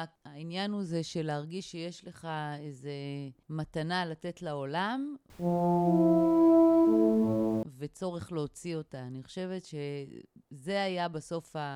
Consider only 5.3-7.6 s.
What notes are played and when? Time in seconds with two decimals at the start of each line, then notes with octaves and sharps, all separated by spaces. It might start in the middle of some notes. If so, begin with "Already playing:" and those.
5.40 F3
5.86 E4
6.88 A3
7.24 A2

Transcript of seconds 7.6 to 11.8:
וצורך להוציא אותה. אני חושבת שזה היה בסוף